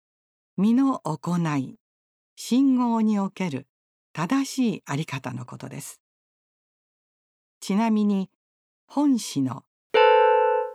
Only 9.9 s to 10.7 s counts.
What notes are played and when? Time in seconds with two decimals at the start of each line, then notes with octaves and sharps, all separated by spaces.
9.94 A4 B4 C5 A5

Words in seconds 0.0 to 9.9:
身の行い信号における正しいあり方のことです。ちなみに本誌の